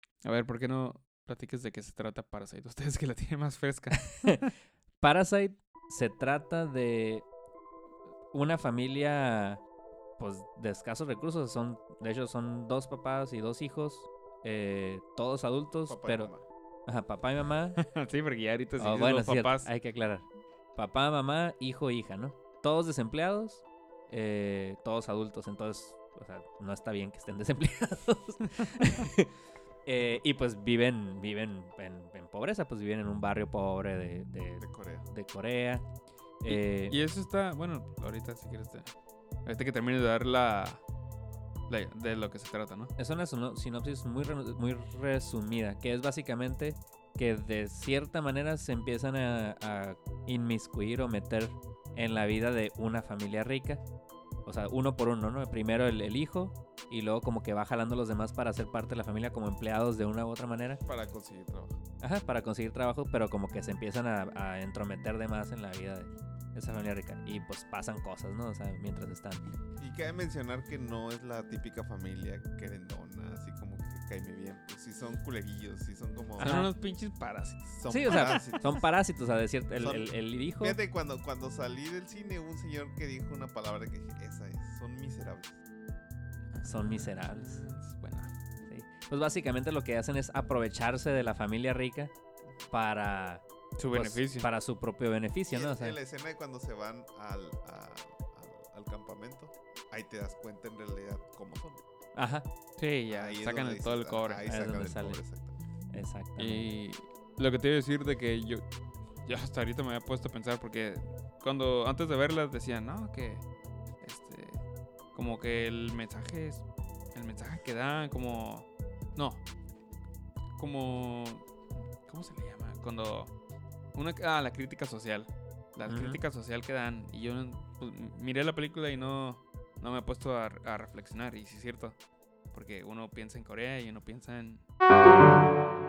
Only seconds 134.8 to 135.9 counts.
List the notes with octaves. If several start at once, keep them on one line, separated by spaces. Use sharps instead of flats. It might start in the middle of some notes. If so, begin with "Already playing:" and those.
Already playing: F#4
G2
F#3
D3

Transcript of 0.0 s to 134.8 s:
A ver, ¿por qué no platiques de qué se trata Parasite? Ustedes que la tienen más fresca. Parasite se trata de una familia pues de escasos recursos. Son, de hecho, son dos papás y dos hijos, eh, todos adultos, Papá y pero mamá. ajá, papá y mamá. sí, porque ya ahorita sí Oh, bueno, los es cierto, papás. hay que aclarar. Papá, mamá, hijo, hija, ¿no? Todos desempleados, eh, todos adultos, entonces, o sea, no está bien que estén desempleados. Eh, y pues viven, viven en, en pobreza, pues viven en un barrio pobre de, de- De Corea. de Corea. Y- Eh, Y eso está, bueno, ahorita si quieres te... Ahorita que termines de dar la- de lo que se trata, ¿no? Es una sino- sinopsis muy, re- muy resumida, que es básicamente que de cierta manera se empiezan a, a inmiscuir o meter en la vida de una familia rica. O sea, uno por uno, ¿no? Primero el, el hijo y luego como que va jalando a los demás para ser parte de la familia como empleados de una u otra manera. Para conseguir trabajo. Ajá, para conseguir trabajo, pero como que se empiezan a, a entrometer de más en la vida de esa familia rica. Y pues pasan cosas, ¿no? O sea, mientras están. Y cabe mencionar que no es la típica familia querendona, así como que caime bien. Pues sí son culerillos, sí son como... Son unos pinches parásitos. Son Sí, o sea, parásitos. Son parásitos, o sea, de cierto. El, Son- el- el hijo. Fíjate, cuando, cuando salí del cine hubo un señor que dijo una palabra que dije, esa es, son miserables. Son miserables. Es buena. Sí. Pues básicamente lo que hacen es aprovecharse de la familia rica para Su pues, beneficio. para su propio beneficio, ¿no? O en- sea, en la escena de cuando se van al, a- al, al campamento, ahí te das cuenta en realidad cómo son. ajá, Sí, ya, Ahí sacan el, todo el cobre. Ahí sacan donde el sale. cobre, exactamente. exactamente. Y lo que te iba a decir de que yo, yo hasta ahorita me había puesto a pensar porque cuando antes de verla decían, no, que este, como que el mensaje es, el mensaje que dan, como, no, como, ¿cómo se le llama? Cuando, una, ah, la crítica social, la crítica social que dan y yo pues, miré la película y no, no me he puesto a, a reflexionar y sí es cierto, porque uno piensa en Corea y uno piensa en,